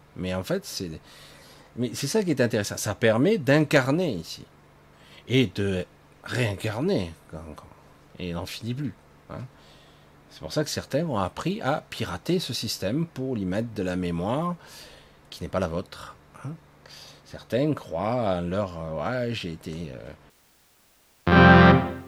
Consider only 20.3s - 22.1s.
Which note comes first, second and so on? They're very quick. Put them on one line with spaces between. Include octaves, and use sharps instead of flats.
F2 G3 C3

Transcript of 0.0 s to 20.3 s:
Mais en fait, c'est. Mais c'est ça qui est intéressant. Ça permet d'incarner ici. Et de réincarner. Et n'en finit plus. Hein. C'est pour ça que certains ont appris à pirater ce système pour y mettre de la mémoire qui n'est pas la vôtre. Hein. Certains croient à leur euh, ouais, j'ai été euh,